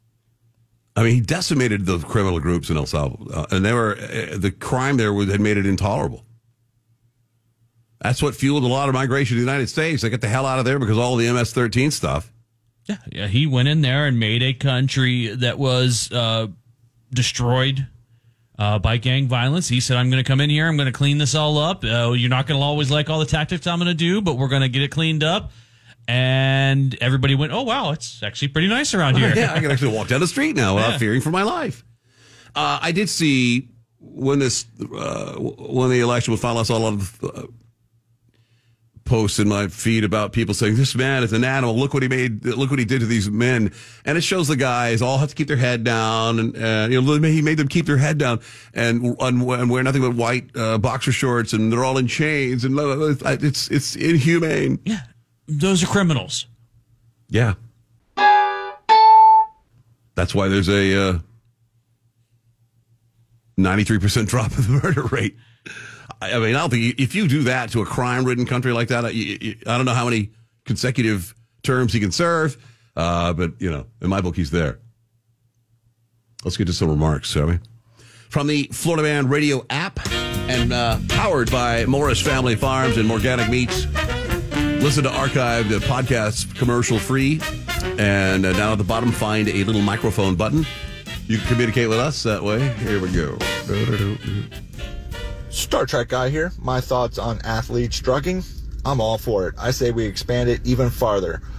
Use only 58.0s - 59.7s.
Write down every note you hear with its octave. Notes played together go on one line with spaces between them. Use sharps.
G4 G#4 B4 D5 G#5
A4 A5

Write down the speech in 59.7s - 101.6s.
That's why there's a uh, 93% drop in the murder rate. I mean, I don't think if you do that to a crime ridden country like that, I, I don't know how many consecutive terms he can serve, uh, but, you know, in my book, he's there. Let's get to some remarks, shall we? From the Florida Man Radio app and uh, powered by Morris Family Farms and Organic Meats. Listen to archived uh, podcasts commercial free. And uh, down at the bottom, find a little microphone button. You can communicate with us that way. Here we go. Star Trek guy here. My thoughts on athletes drugging. I'm all for it. I say we expand it even farther.